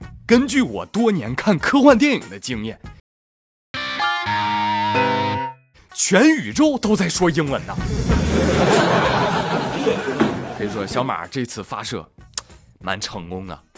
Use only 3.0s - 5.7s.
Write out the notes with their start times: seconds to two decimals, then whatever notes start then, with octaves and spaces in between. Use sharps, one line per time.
3.75 C4 D5
4.00 F4 G#5 D6 F6
4.27 G#2 A#5
4.94 C3 B4 D#7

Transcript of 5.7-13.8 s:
全宇宙都在说英文呢。可以说，小马这次发射蛮成功的，